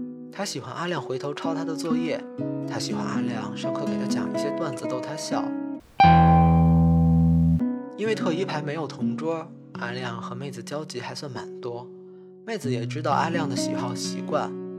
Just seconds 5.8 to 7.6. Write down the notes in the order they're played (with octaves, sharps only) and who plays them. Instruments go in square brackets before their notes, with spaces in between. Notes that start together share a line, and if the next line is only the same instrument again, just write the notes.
[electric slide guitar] E2 G5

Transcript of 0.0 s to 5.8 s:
他喜欢阿亮回头抄他的作业，他喜欢阿亮上课给他讲一些段子逗他笑。